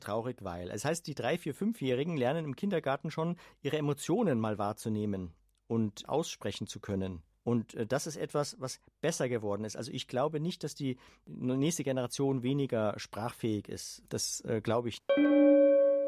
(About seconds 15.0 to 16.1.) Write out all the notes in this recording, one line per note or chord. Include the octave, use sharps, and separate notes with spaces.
C#5
D4
C#5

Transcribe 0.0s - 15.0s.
traurig, weil. Das heißt, die drei, vier, fünfjährigen lernen im Kindergarten schon ihre Emotionen mal wahrzunehmen und aussprechen zu können. Und äh, das ist etwas, was besser geworden ist. Also ich glaube nicht, dass die nächste Generation weniger sprachfähig ist. Das äh, glaube ich